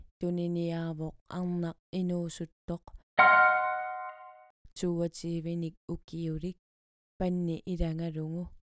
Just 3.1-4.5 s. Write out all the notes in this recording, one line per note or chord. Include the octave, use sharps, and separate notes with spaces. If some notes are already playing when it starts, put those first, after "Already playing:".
D#5 F#5 C6 F6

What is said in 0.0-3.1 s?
туниниаавоқ арнақ инуусуттоқ